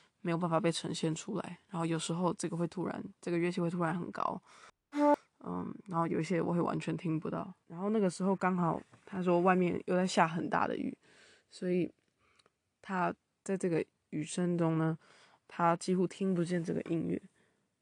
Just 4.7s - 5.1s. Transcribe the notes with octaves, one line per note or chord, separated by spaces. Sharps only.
D4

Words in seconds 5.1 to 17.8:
嗯，然后有一些我会完全听不到。然后那个时候刚好他说外面又在下很大的雨，所以他在这个雨声中呢，他几乎听不见这个音乐，